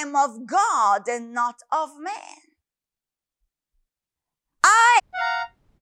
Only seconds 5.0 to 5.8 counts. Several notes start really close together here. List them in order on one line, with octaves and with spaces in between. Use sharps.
F#5 F5 A#5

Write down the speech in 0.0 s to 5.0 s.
am of God and not of man. I